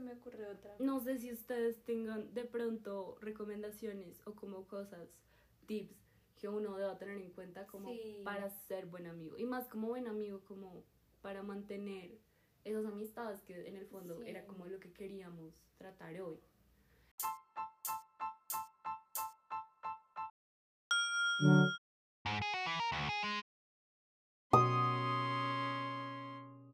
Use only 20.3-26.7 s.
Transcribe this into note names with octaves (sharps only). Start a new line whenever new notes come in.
F6
D3 F#3
G#2
G#4
F#4
E3
A#4
D2
G#4
G#3
B2 C#4 F#4 C6 D#6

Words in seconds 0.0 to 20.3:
me ocurre otra. No sé si ustedes tengan de pronto recomendaciones o como cosas, tips que uno deba tener en cuenta como Sí. para ser buen amigo. Y más como buen amigo, como para mantener esas amistades que en el fondo Sí. era como lo que queríamos tratar hoy.